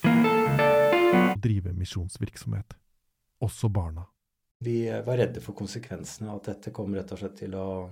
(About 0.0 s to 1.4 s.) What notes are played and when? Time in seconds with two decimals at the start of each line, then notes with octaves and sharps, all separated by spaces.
0.04 E3 A#3
0.24 A4
0.46 C#2
0.59 A4 D5
0.93 F4
1.13 F#3 B3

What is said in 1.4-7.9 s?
å drive misjonsvirksomhet. Også barna. Vi var redde for konsekvensene, at dette kom rett og slett til å